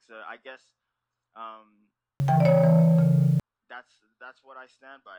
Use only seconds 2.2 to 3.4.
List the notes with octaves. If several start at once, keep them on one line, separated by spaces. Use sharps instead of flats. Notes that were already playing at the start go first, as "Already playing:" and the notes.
Already playing: C#3
E3 G5
D5
C#5
E3
C#3